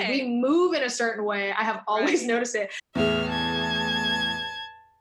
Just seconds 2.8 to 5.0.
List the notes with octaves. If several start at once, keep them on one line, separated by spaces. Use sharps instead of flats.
E2 A2 G#4 E5 F6
A5 G#6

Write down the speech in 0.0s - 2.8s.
Okay. We move in a certain way. I have always Right. noticed it.